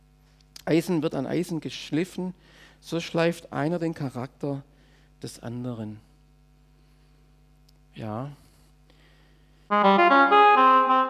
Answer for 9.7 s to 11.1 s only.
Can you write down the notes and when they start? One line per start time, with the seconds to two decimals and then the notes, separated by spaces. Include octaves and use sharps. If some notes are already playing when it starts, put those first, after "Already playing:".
9.71 G#3
9.83 G3
9.98 F4
10.10 C#4
10.31 G#4
10.56 C4
10.88 C4